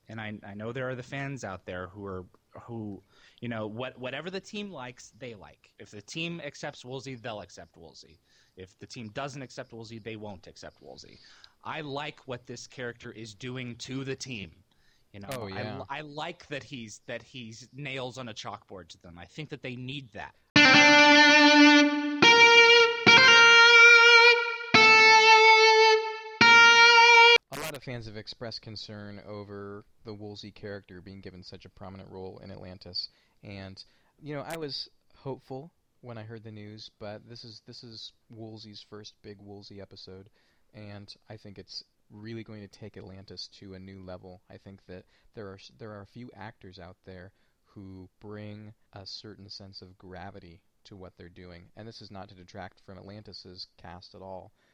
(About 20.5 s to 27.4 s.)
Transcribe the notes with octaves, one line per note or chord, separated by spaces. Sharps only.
D4
C4
D4
A#4
A#4
C5
A#4
A4
A#4